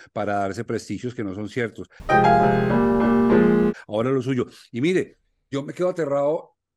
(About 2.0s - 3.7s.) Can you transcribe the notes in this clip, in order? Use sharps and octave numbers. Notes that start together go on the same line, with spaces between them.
C3 F3 G#3 D#5 G5
F5 G#5
C3 F3 G#3
A#2 G3
A#2 G3
A#2 F3 G#3